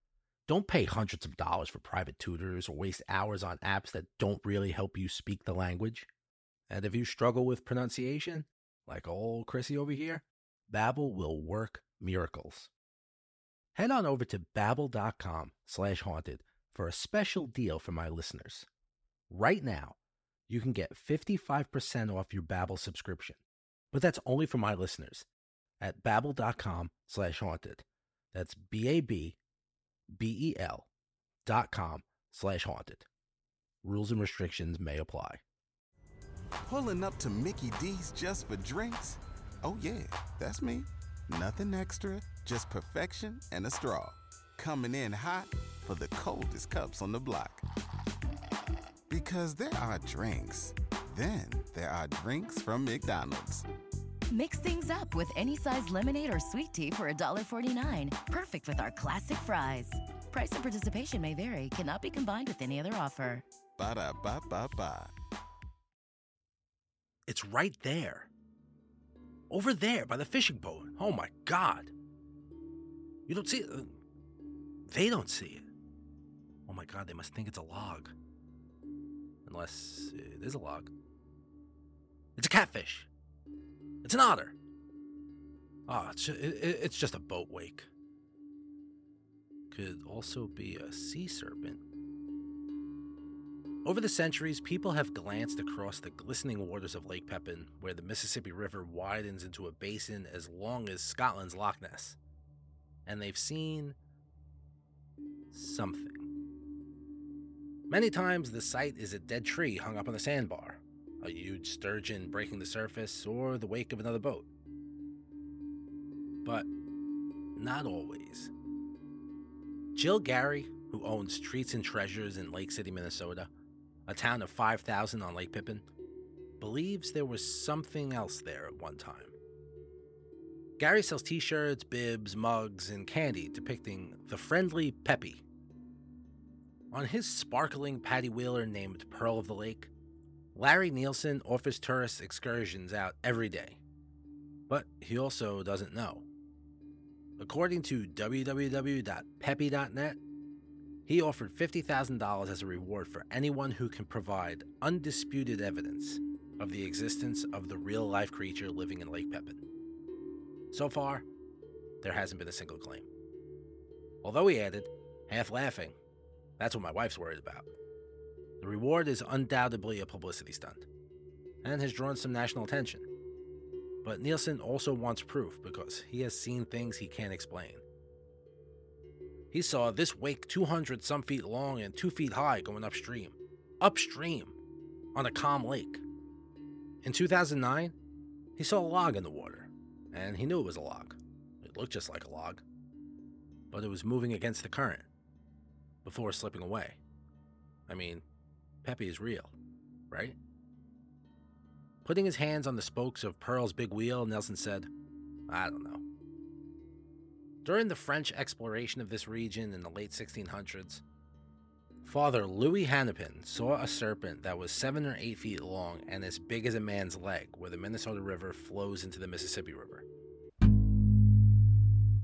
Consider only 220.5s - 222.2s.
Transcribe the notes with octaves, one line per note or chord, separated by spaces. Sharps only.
G#1 G#2